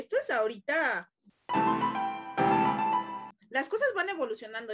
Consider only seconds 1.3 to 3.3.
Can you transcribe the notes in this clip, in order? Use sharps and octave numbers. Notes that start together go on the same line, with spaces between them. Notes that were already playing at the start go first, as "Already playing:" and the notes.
B5
C2 C3 E3 A3 A5
C6
B5
G5
E1 D2 C3 E3 G3 G5
A5
B5
A5
B5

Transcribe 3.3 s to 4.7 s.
las cosas van evolucionando.